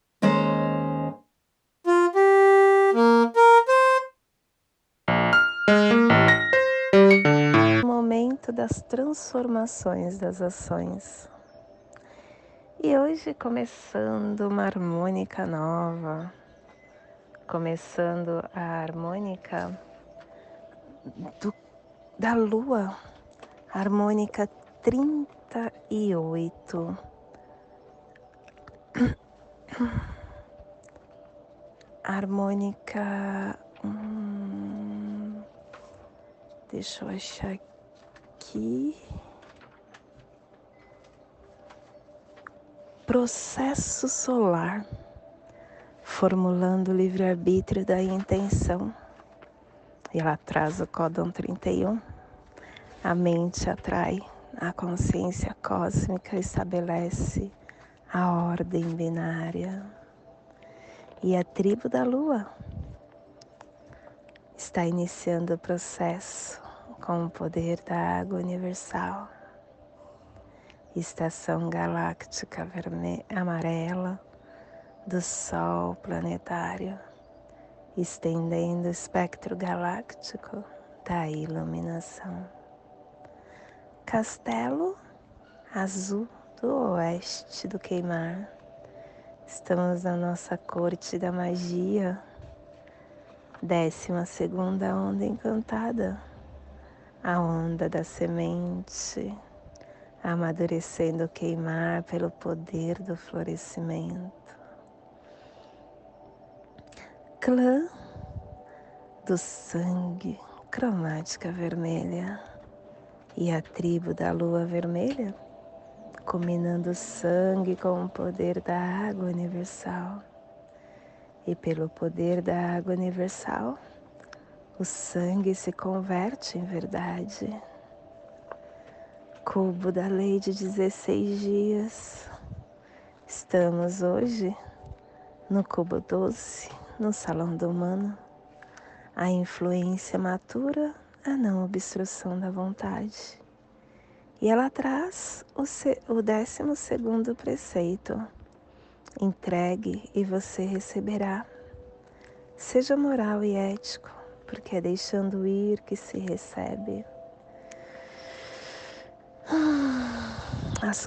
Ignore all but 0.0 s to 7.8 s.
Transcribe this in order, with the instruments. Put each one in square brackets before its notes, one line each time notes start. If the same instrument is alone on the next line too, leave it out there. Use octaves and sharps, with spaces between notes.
[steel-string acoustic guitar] D#2 G#3 C#4 C5
[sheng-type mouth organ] F4
G4
A#3
A#4
C5
[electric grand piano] A#1
F6
G#3
A#3
A1
A#6
C5
G3
C#7
D3
A2